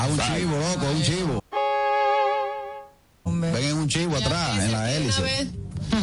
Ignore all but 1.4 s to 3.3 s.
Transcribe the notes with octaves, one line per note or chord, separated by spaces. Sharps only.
G#4 C#5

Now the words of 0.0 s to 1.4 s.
A un Bye. chivo, loco, a un chivo.